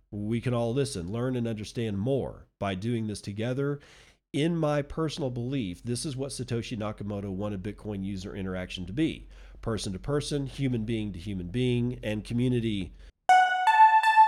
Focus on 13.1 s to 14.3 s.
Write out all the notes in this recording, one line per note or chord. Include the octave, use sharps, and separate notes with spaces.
F#5
A5
A5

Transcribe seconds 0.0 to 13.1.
We can all listen, learn, and understand more by doing this together. In my personal belief, this is what Satoshi Nakamoto wanted Bitcoin user interaction to be person to person, human being to human being, and community